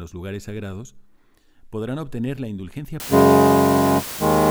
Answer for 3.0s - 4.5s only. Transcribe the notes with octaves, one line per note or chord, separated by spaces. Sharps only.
F#2 C#3 G#3
D#2 D#3 G#3